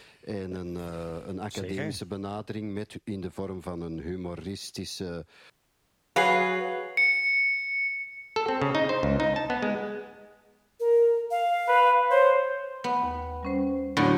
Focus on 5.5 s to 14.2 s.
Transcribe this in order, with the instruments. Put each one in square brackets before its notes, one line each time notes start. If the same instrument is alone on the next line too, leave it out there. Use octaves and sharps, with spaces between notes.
[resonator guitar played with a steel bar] F#3 G#4 B4 [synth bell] F5 C7
[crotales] C#7
[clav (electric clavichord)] A4
C4
C#3
D#4
C5
C#2
D#4
A5
B3
G#3
[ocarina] A#4
F5
[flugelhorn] B4
[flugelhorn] C5 [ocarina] C#5
[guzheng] B3
[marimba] D#2
G3 C#4 C5
[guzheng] A2 D3 [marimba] F#3 B3 F#4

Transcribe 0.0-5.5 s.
En een, eh, een academische benadering met in de vorm van een humoristische...